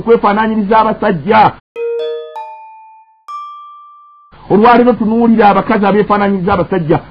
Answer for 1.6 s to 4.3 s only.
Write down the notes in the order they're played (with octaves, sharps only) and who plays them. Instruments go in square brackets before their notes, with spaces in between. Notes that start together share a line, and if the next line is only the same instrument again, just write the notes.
[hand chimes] A#4
D#5
A5
D6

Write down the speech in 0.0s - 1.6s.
okwefaananyiriza abasajja